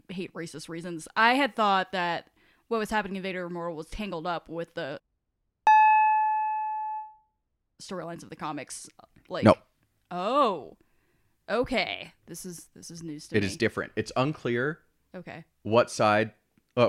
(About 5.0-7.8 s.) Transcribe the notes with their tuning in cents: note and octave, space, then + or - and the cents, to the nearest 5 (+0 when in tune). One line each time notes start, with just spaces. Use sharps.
A5 -35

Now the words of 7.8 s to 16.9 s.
storylines of the comics. Like No. Oh. Okay. This is this is news to It me. is different. It's unclear okay. what side, uh,